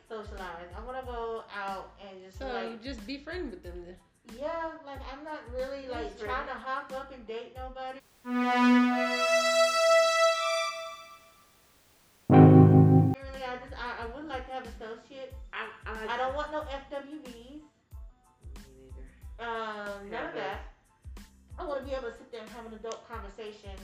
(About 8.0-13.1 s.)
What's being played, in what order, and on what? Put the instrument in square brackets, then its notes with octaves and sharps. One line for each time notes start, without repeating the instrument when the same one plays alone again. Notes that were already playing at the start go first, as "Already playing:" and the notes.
[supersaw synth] B3
E5
D6
[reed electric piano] G#2 C3 D#3 C4 F#4 G5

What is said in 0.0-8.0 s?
socialize. I want to go out and just so like just be friend with them. Then. Yeah, like I'm not really like Yes, trying Brittany. to hop up and date nobody.